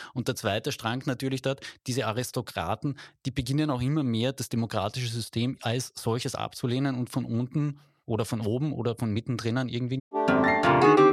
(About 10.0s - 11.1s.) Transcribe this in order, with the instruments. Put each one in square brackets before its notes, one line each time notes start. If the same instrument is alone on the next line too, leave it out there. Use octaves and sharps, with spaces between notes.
[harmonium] A3 D4 G4
[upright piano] G#1 C4 [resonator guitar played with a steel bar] F#2
[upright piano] A6 A#6 C7
[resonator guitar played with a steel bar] F2 A#2 C#3
[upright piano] D3 D#3 [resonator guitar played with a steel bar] B3 F#4 [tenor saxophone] G#4
[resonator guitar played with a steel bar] C4 [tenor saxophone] G4